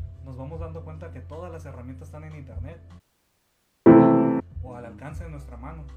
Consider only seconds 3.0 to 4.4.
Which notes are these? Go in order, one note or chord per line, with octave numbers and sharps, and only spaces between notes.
C3 E3 A3 C4 E4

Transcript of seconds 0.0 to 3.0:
nos vamos dando cuenta que todas las herramientas están en internet